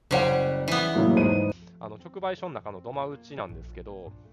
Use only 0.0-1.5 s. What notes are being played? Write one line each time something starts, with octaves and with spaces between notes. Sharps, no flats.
F#1 C#3 G3 C5 F#5
E3 B3
A2 F#3 A#3
G#2 C5 D#7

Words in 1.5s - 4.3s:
あの直売所の中の土間打ちなんですけど、